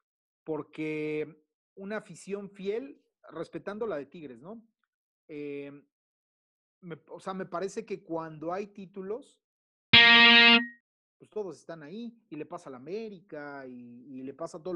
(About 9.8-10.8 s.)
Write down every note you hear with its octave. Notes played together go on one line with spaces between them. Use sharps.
A#3